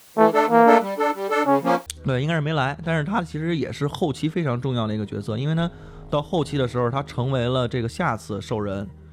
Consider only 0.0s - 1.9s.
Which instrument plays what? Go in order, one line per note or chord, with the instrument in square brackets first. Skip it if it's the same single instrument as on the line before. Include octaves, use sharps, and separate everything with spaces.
[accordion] E3 [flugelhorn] A3
[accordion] A3 D4 A4
[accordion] E3 [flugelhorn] A#3
[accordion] A3 D4 A4
G3
D4 A4
G3
D4 A4
[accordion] C#3 [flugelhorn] C#4
[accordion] F3 A#3 C#4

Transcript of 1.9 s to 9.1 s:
对，应该是没来，但是他其实也是后期非常重要的一个角色，因为呢，到后期的时候，他成为了这个下次兽人